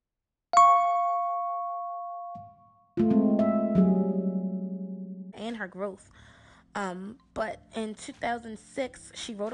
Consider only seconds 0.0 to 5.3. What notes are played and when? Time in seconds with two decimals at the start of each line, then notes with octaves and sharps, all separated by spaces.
0.53 F5 C#6
2.97 A3 F4
3.10 G#3 C4
3.39 E5
3.75 F#3 G3 G#4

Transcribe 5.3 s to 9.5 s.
and her growth. Um, but in 2006, she wrote